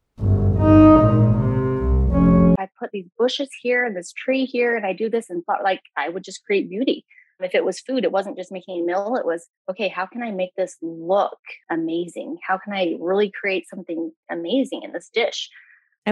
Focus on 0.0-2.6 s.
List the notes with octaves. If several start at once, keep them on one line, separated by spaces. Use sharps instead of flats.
G1 F#2
G1 D#4
G#1 A#2
C3
C2
F1 C#4